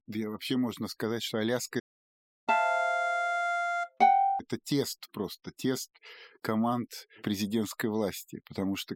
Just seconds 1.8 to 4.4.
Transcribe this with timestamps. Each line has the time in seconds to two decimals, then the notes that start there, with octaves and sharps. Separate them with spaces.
2.49 C5 E5 F5 A5
4.00 F#5 G5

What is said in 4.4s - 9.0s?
это тест просто, тест команд президентской власти, потому что